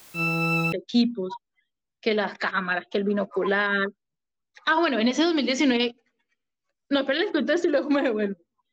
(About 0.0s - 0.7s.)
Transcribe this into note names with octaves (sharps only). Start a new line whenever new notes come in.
E3 E6